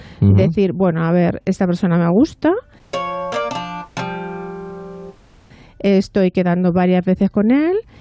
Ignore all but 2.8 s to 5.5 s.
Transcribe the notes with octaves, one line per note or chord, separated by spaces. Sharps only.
F3 C#5
A#3 D4 D5
F3 D4
F3 G3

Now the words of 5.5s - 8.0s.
estoy quedando varias veces con él,